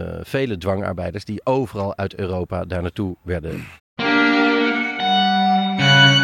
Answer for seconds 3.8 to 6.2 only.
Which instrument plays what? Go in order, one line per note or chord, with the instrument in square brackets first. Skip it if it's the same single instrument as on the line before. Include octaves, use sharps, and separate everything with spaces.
[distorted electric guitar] A#3 [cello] D4 G4
[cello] F#5
[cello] G3 [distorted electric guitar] F#5
[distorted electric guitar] C#3 [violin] F#6 C#7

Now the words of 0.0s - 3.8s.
vele dwangarbeiders die overal uit Europa daar naartoe werden